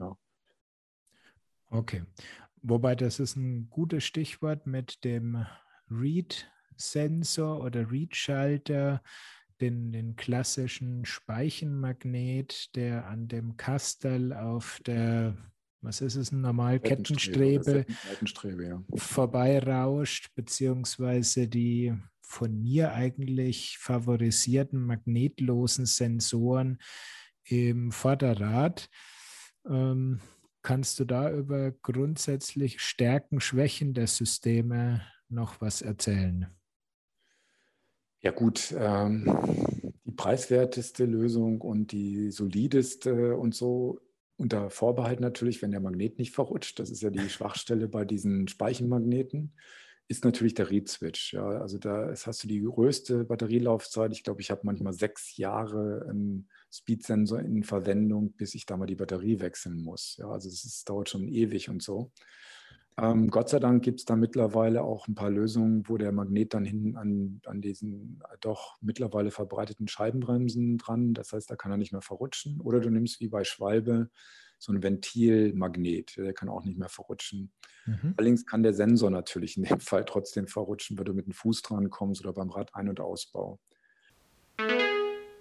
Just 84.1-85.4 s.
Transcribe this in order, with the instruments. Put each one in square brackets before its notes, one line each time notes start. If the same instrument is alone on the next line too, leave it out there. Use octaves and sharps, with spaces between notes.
[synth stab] A3
B3
G#4